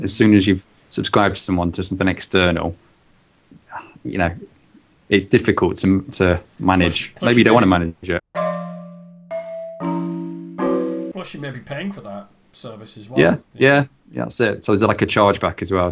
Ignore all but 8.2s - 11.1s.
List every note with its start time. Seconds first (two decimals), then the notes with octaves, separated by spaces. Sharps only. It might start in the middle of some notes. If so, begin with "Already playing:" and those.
8.35 F3 D5 D#5 F5 C6 D6
9.31 E5
9.80 F3 C#4 E4 A#5
10.58 F#3 C4 E4 F#4 B4 C#5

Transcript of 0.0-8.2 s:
As soon as you've subscribed to someone to something external, you know, it's difficult to to manage. Plus, plus Maybe you don't want to manage it.